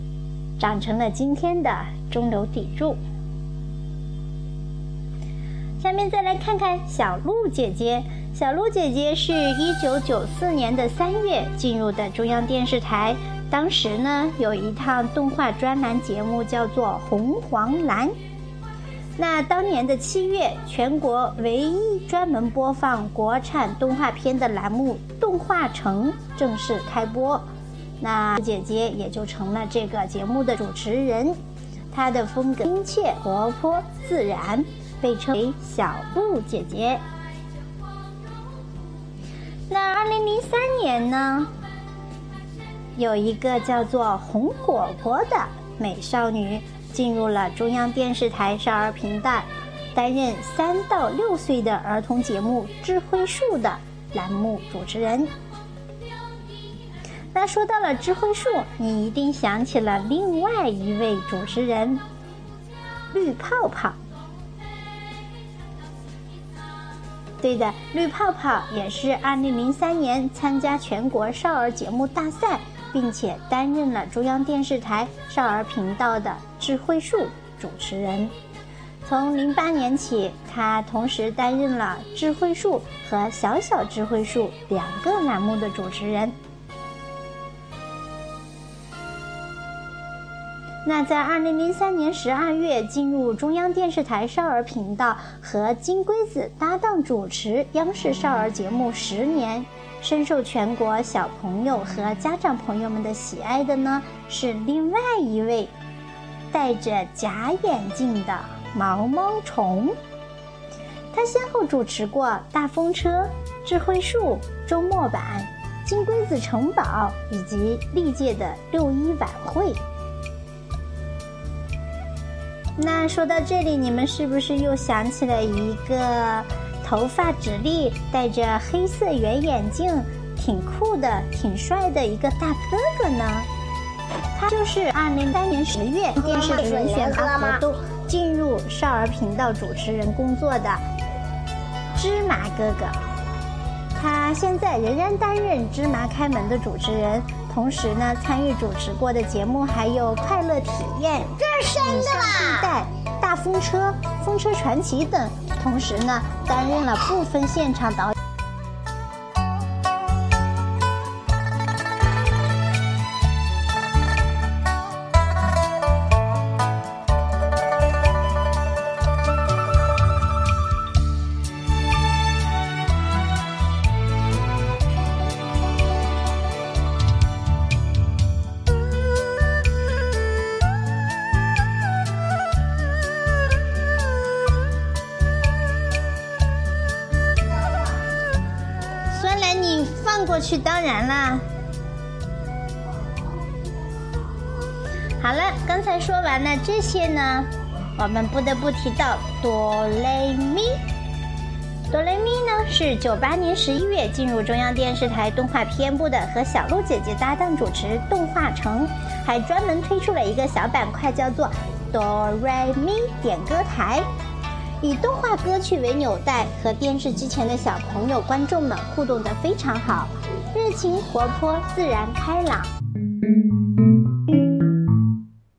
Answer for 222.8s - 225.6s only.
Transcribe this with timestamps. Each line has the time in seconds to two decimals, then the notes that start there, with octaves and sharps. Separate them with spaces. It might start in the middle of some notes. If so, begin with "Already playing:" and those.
Already playing: A2 C#3
222.95 G#3
223.23 G#3 A3
223.50 A2
223.78 B2 A3
224.06 B2
224.28 D#4
224.32 E3 C#4
224.60 E3
224.88 A2